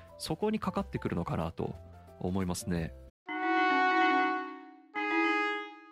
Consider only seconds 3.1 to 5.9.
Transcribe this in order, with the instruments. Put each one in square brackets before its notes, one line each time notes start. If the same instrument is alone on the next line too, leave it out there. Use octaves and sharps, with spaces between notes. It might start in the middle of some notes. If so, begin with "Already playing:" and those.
[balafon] D#4 [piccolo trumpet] F#4
[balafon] E4
D#4
C#4
E4
D#4
C#4
D#4
[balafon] D#4 [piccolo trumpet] G#4
[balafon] E4
D#4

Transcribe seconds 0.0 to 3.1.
そこにかかってくるのかなと思いますね。